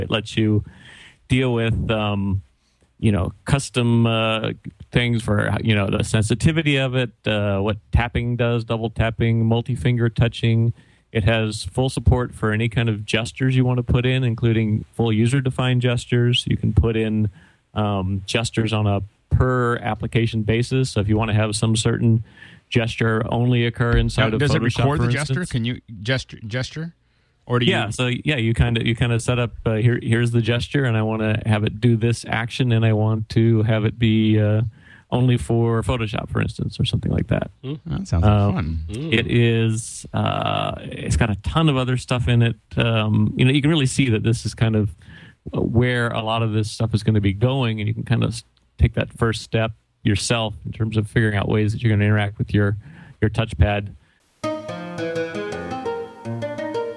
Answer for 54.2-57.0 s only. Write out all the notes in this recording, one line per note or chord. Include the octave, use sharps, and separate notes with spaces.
D#4
F3
E3
E3
G#3
F2
C4
A#4
A#2
D4
D#4
A#4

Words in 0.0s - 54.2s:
It lets you deal with, um, you know, custom uh, things for you know the sensitivity of it, uh, what tapping does, double tapping, multi-finger touching. It has full support for any kind of gestures you want to put in, including full user-defined gestures. You can put in um, gestures on a per application basis. So if you want to have some certain gesture only occur inside Now, of does it record for the gesture? instance. Can you gesture gesture, or do you? Yeah, so yeah, you kind of you kind of set up uh, here. Here's the gesture, and I want to have it do this action, and I want to have it be uh, only for Photoshop, for instance, or something like that. that sounds like Um, fun. It is. Uh, it's got a ton of other stuff in it. Um, you know, you can really see that this is kind of where a lot of this stuff is going to be going, and you can kind of take that first step yourself in terms of figuring out ways that you're going to interact with your your touchpad